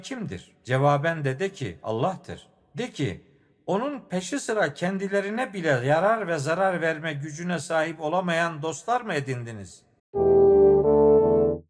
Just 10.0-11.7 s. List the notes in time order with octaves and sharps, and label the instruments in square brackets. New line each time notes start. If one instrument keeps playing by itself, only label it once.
[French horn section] E2 B2 A3 G4
D2 D3 G3
D2 D3 A3 A4
E2 D3 A3